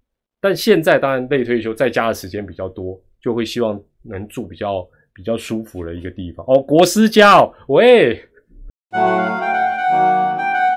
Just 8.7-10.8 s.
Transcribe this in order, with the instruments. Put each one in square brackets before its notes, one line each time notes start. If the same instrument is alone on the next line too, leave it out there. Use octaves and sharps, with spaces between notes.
[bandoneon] A2 F#3 A3 F#5
F#5
F5
G5
F#5
G5
F#5
D#3 F#3 A#3
G5
F#5